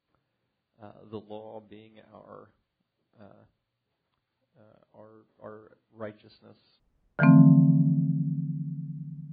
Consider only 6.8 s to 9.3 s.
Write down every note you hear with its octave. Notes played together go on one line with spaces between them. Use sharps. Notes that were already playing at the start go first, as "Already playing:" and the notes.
D3 E3 F3 A3 C4